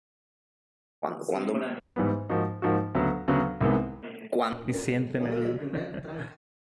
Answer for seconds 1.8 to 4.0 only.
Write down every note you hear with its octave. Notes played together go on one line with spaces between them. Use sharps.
G#2 E3 G3 B3
G#2 F3 A#3 D#4 F#4
G#2 F3 A#3 D#4 F#4
D2 C#3 F#3 B3
D2 C#3 F#3 B3
C2 C3 D#3 G#3 B3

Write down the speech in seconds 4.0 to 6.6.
cuando y sienten el...